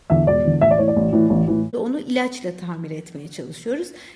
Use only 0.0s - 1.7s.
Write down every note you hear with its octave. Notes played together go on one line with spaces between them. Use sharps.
E2 D3 E5
E1 D5
E2 D3
A1 E5
D5
A2 E3 C#5
D5
A1
A2 E3
A1
A2 E3